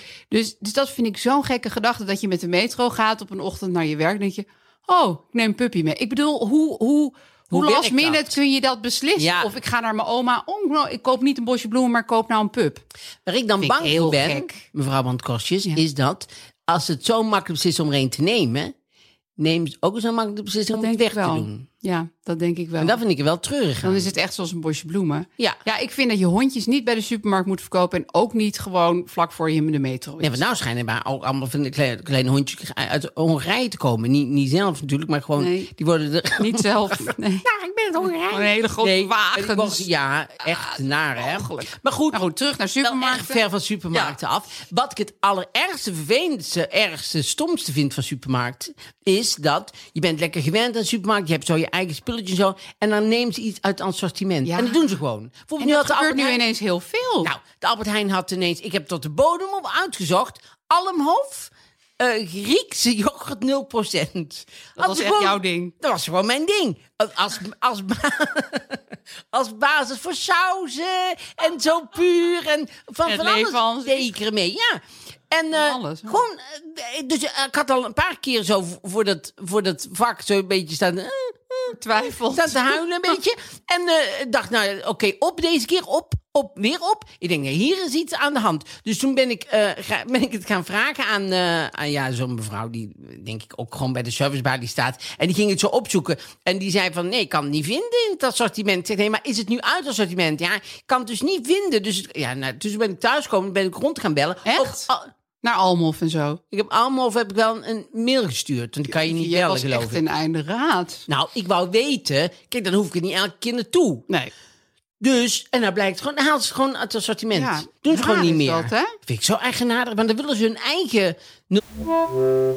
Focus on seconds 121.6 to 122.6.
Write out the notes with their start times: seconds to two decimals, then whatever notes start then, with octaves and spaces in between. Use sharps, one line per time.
121.71 D2
121.85 E4
122.08 C3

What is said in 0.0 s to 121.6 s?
Dus, dus dat vind ik zo'n gekke gedachte dat je met de metro gaat op een ochtend naar je werk. denk je, oh, ik neem een puppy mee. Ik bedoel, hoe, hoe, hoe, werkt last minute dat? kun je dat beslissen? Ja. Of ik ga naar mijn oma. Oh, nou, ik koop niet een bosje bloemen, maar ik koop nou een pup. Waar ik dan Vind bang voor ben, gek. mevrouw Bandkostjes, is dat als het zo makkelijk beslist om er een te nemen, neem ze ook zo makkelijk de beslissing om het weg te doen. Ja, dat denk ik wel. En dat vind ik wel treurig Dan is het echt zoals een bosje bloemen. Ja. Ja, ik vind dat je hondjes niet bij de supermarkt moet verkopen. En ook niet gewoon vlak voor je in de metro. is. Ja, want nou schijnen maar ook allemaal van de kleine, kleine hondjes uit Hongarije te komen. Niet, niet zelf natuurlijk, maar gewoon, Nee. die worden er... Niet zelf. Nee. Ja, ik ben het Hongarije. Een hele grote Nee, wagens. ik was- ja, echt naar, hè. Walgelijk. Maar goed, Nou goed, terug naar supermarkten. ver van supermarkten af. Wat ik het allerergste, vervelendste, ergste, stomste vind van supermarkten... is dat je bent lekker gewend aan de supermarkt. Je hebt zo je eigen spulletjes en zo. En dan nemen ze iets uit het assortiment. Ja. En dat doen ze gewoon. Bijvoorbeeld En nu dat had de gebeurt nu Heijn- ineens heel veel. Nou, de Albert Heijn had ineens... Ik heb tot de bodem op uitgezocht. Almhof, eh Griekse yoghurt 0%. Dat was echt jouw ding. Dat was gewoon mijn ding. Als, als, als basis voor sauzen en zo puur. En van, van alles ik ermee, ja. En eh, alles, gewoon, eh, dus ik had al een paar keer zo voor dat, voor dat vak zo een beetje staan, eh, Twijfel. staan te huilen een beetje. En eh, dacht, nou oké, op deze keer, op, op, weer op. Ik denk, hier is iets aan de hand. Dus toen ben ik, eh, ga- ben ik het gaan vragen aan, eh, aan ja, zo'n mevrouw die, denk ik, ook gewoon bij de servicebar die staat. En die ging het zo opzoeken. En die zei van, nee, ik kan het niet vinden in het assortiment. Ik zeg, nee, maar is het nu uit assortiment? Ja, ik kan het dus niet vinden. Dus ja, nou, dus ben ik thuiskomen, ben ik rond gaan bellen. Echt? Op- Naar Almhof en zo. ik heb allemaal of heb ik wel een mail gestuurd. Want die kan je niet Je bellen, was geloof echt ik. een einde raad. Nou, ik wou weten. Kijk, dan hoef ik er niet elke keer naartoe. Nee. Dus, en dan blijkt gewoon, dan haalt ze het gewoon uit het assortiment. Ja, Doen ze gewoon niet meer. dat, hè? Vind ik zo eigenaardig. Want dan willen ze hun eigen